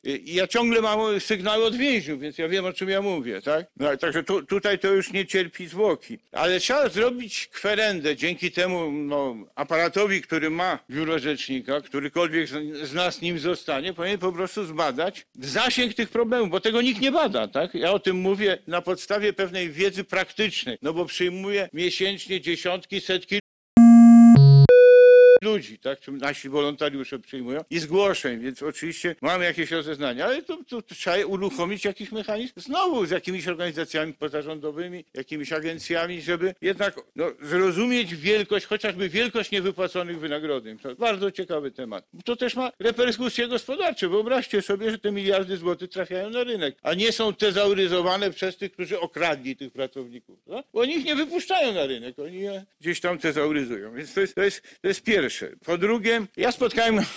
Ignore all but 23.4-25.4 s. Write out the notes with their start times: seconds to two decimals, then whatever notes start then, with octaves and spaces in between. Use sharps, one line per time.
23.77 A#3
24.36 C#3
24.69 B4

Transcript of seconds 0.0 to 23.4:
I ja ciągle mam sygnały od więźniów, więc ja wiem o czym ja mówię. Tak? No, także tu, tutaj to już nie cierpi zwłoki. Ale trzeba zrobić kwerendę dzięki temu no, aparatowi, który ma biuro rzecznika, którykolwiek z nas nim zostanie, powinien po prostu zbadać, zasięg tych problemów, bo tego nikt nie bada, tak? Ja o tym mówię na podstawie pewnej wiedzy praktycznej, no bo przyjmuję miesięcznie dziesiątki, setki